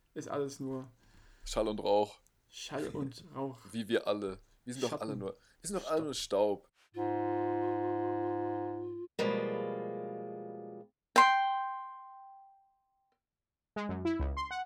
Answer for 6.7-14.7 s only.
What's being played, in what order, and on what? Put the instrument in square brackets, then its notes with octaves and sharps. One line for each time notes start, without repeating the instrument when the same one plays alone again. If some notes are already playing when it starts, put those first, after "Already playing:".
[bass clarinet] G#2 [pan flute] F4
[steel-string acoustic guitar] B2 F3 G3 G#3 A#3
[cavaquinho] G5 C6
[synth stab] G#3
F#2
E4
C#2
C6
F#5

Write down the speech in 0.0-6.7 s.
ist alles nur Schall und Rauch. Schall und Rauch. Wie wir alle. Wir sind Schatten. doch alle nur, wir sind doch alle nur Staub.